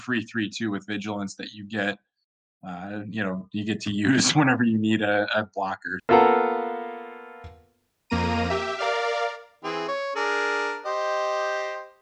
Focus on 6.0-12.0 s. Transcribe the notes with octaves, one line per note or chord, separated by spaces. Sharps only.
A#3 B3 F4 A4 F#5 A#5
F2 A#3 A#5 D#7
G4 E5
A#4 D5 F5
E3 C4 G#4
C#5
D4 G#4 A#4
G4 C5 D#5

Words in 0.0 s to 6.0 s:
free three two with vigilance that you get uh, you know you get to use whenever you need a, a blocker.